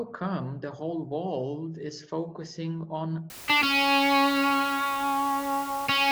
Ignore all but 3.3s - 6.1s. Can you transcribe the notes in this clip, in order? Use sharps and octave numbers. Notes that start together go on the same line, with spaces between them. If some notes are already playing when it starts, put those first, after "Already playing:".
D4
C#4
C#4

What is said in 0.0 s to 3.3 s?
come the whole world is focusing on